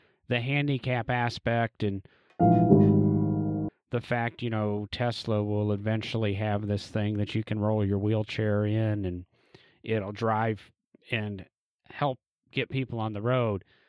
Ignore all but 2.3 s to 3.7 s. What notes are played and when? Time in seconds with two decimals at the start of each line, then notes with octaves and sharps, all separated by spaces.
2.39 A#1 G#2 E3 F5
2.69 G#1 G#2 G3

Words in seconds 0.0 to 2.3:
the handicap aspect and